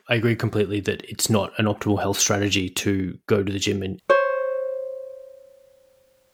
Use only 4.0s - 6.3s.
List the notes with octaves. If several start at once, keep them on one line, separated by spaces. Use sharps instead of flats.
C5 C#5